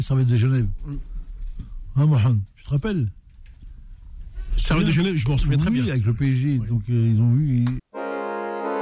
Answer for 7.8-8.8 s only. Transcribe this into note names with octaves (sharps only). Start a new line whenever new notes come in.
G#3 C#4 F4 G#4 A#4 C5
G#3 C#4 F4 G#4 A4 B4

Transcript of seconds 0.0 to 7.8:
Être de Genève. Mm. Hein, Mohamed Tu te rappelles? Servait de Genève, je m'en souviens très Oui, bien. avec le PSG. Donc, euh, ils ont eu.